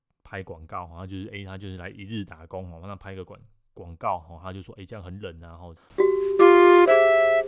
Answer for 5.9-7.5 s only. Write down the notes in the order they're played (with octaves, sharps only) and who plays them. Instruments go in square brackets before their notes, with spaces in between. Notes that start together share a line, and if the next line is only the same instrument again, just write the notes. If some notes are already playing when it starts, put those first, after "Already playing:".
[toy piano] F#4 G4
[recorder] F4 [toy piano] G4 D6
[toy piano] G#4 C5 [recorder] E5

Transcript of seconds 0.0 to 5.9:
拍广告哈，他就是哎、他就是来一日打工哦，帮他拍一个广广告哦，他就说哎、这样很冷，然后